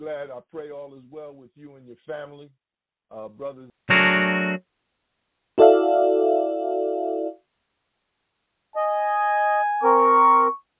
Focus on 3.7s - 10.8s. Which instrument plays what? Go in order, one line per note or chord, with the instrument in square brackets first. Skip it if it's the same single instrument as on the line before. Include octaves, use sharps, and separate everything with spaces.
[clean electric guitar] F#3 A3 D4 F#4 G#4 A#4
[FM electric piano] E4 F#4 A4 D5 E5 F5
[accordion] D#5 [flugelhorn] G#5
[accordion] C4 A#4 [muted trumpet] C#6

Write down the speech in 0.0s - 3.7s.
glad I pray all is well with you and your family. Uh, brothers